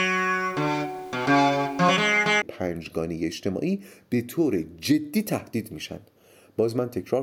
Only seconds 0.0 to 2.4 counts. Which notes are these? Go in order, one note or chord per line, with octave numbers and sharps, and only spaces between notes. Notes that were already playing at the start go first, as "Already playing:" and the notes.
Already playing: F#3
D3
B2
C#3
F3
F#3
G#3
G#3